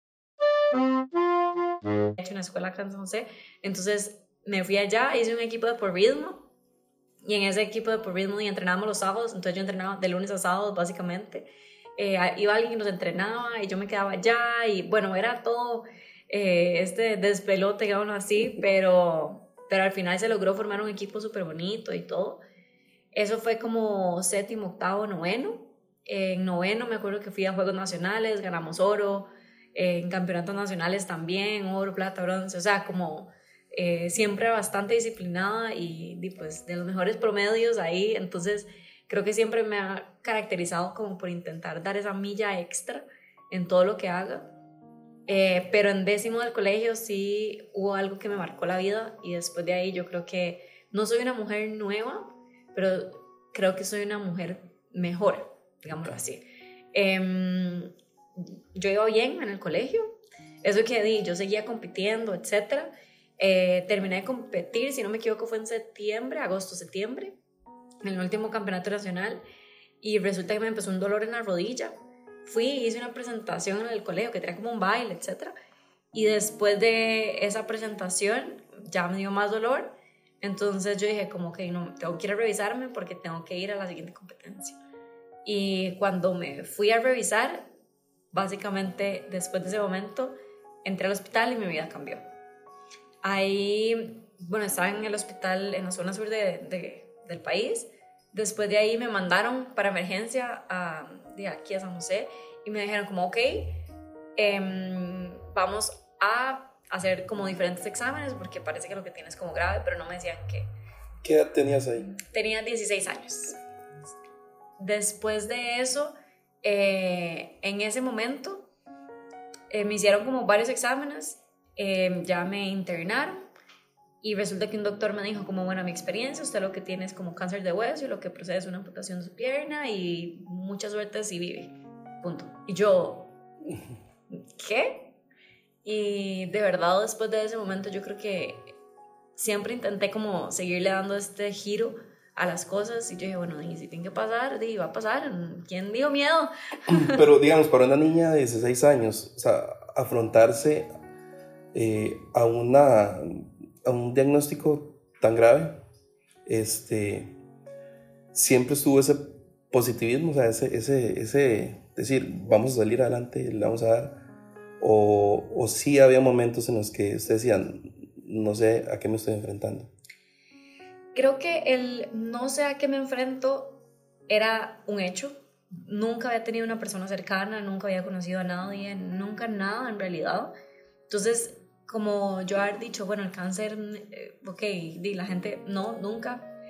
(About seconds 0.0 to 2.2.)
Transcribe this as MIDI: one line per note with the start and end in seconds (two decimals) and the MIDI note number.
0.40 0.69 74
0.73 0.98 60
1.14 1.49 65
1.55 1.73 65
1.84 2.07 44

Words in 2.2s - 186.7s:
hecho en la escuela acá en San. Entonces me fui allá, hice un equipo de porrismo y en ese equipo de porrismo y entrenábamos los sábados, entonces yo entrenaba de lunes a sábados básicamente. Eh, iba alguien y nos entrenaba y yo me quedaba allá y bueno, era todo eh, este despelote, digamos así, pero, pero al final se logró formar un equipo súper bonito y todo. Eso fue como séptimo, octavo, noveno. En noveno me acuerdo que fui a Juegos Nacionales, ganamos oro, en campeonatos nacionales también, oro, plata, bronce, o sea, como eh, siempre bastante disciplinada y, pues de los mejores promedios ahí, entonces creo que siempre me ha caracterizado como por intentar dar esa milla extra en todo lo que haga. Eh, pero en décimo del colegio sí hubo algo que me marcó la vida y después de ahí yo creo que no soy una mujer nueva, pero creo que soy una mujer mejor digámoslo así. Em, yo iba bien en el colegio, eso que di, yo seguía compitiendo, etc. Eh, terminé de competir, si no me equivoco, fue en septiembre, agosto, septiembre, en el último campeonato nacional, y resulta que me empezó un dolor en la rodilla. Fui, hice una presentación en el colegio que tenía como un baile, etc. Y después de esa presentación ya me dio más dolor. Entonces yo dije como que no, tengo que revisarme porque tengo que ir a la siguiente competencia. Y cuando me fui a revisar, básicamente después de ese momento, entré al hospital y mi vida cambió. Ahí, bueno, estaba en el hospital en la zona sur de, del país. Después de ahí me mandaron para emergencia a, de aquí a San José y me dijeron como, ok, em, vamos a hacer como diferentes exámenes porque parece que lo que tienes es como grave, pero no me decían qué. ¿Qué edad tenías ahí? Tenía 16 años. Después de eso, eh, en ese momento, eh, me hicieron como varios exámenes, eh, ya me internaron y resulta que un doctor me dijo como, bueno, mi experiencia, usted lo que tiene es como cáncer de hueso y lo que procede es una amputación de su pierna y mucha suerte si vive. Punto. Y yo, ¿qué? Y de verdad después de ese momento yo creo que siempre intenté como seguirle dando este giro a las cosas y yo dije, bueno, y si tiene que pasar, di, va a pasar, ¿quién dio miedo? Pero digamos, para una niña de 16 años, o sea, afrontarse eh, a, una, a un diagnóstico tan grave, este, siempre estuvo ese positivismo, o sea, ese, ese, ese decir, vamos a salir adelante, le vamos a dar, o, o sí había momentos en los que ustedes decían, no sé a qué me estoy enfrentando. Creo que el no sé a qué me enfrento era un hecho. Nunca había tenido una persona cercana, nunca había conocido a nadie, nunca nada en realidad. Entonces, como yo he dicho, bueno, el cáncer, eh, ok, di, la gente, no, nunca.